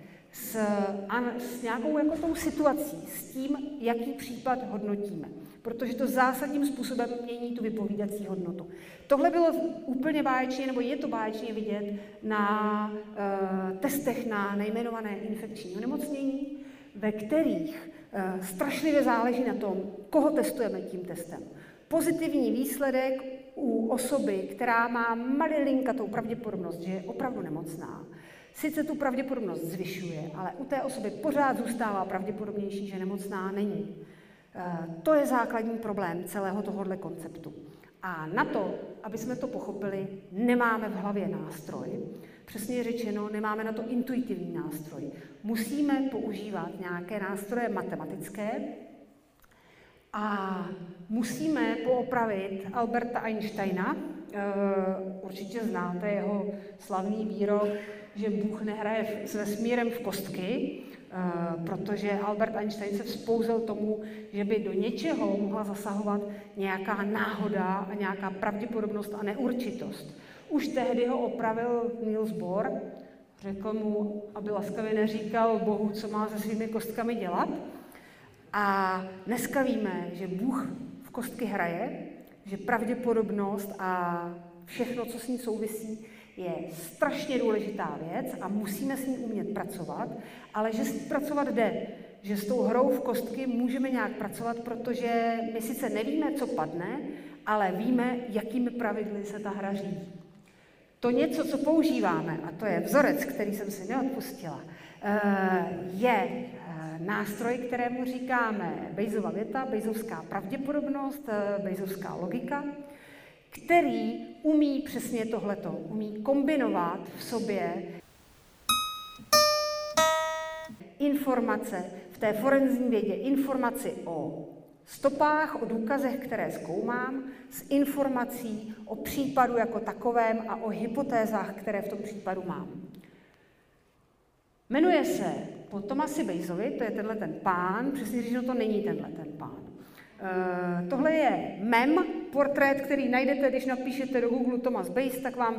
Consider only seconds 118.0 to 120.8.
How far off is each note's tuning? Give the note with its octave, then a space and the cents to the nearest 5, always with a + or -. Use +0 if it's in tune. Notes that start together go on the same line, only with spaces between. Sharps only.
D#6 +30
D5 +40
D#4 +40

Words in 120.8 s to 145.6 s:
informace v té forenzní vědě, informaci o stopách, o důkazech, které zkoumám, s informací o případu jako takovém a o hypotézách, které v tom případu mám. Jmenuje se po Tomasi Bejzovi, to je tenhle ten pán, přesně řečeno to není tenhle ten pán. Eh, tohle je mem, portrét, který najdete, když napíšete do Google Thomas Base, tak vám